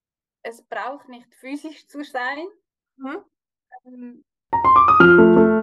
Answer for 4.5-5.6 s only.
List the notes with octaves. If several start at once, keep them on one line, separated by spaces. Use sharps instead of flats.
A#5
C6
D6
D#6
F3 F6
A3
A3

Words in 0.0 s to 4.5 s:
es braucht nicht physisch zu sein. Mhm. Ähm,